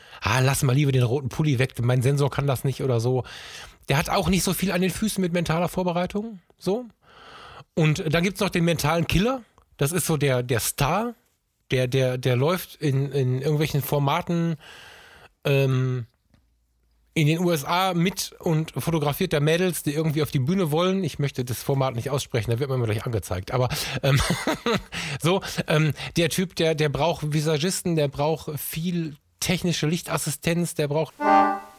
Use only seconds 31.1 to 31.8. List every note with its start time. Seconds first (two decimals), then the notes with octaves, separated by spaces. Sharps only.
31.20 D4
31.23 G#3
31.26 G4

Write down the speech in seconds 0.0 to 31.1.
ah, lass mal lieber den roten Pulli weg, mein Sensor kann das nicht oder so. Der hat auch nicht so viel an den Füßen mit mentaler Vorbereitung. So. Und dann gibt es noch den mentalen Killer. Das ist so der, der Star, der, der, der läuft in, in irgendwelchen Formaten ähm, in den USA mit und fotografiert da Mädels, die irgendwie auf die Bühne wollen. Ich möchte das Format nicht aussprechen, da wird man immer gleich angezeigt. Aber ähm, so, ähm, der Typ, der, der braucht Visagisten, der braucht viel technische Lichtassistenz, der braucht